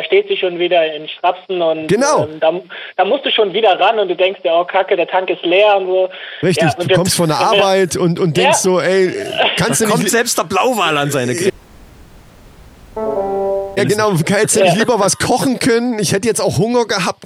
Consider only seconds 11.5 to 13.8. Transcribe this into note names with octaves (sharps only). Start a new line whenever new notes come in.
A3
C#3
G3